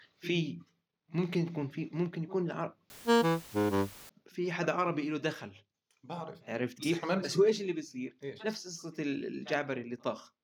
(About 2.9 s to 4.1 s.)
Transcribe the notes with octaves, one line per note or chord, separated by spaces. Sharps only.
A#3
E3
G#2
G2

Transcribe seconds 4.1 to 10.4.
في حدا عربي له دخل. بعرف. عرفت كيف؟ بس هو إيش اللي بيصير؟ إيش؟ نفس قصة ال- الجعبري اللي طاخ.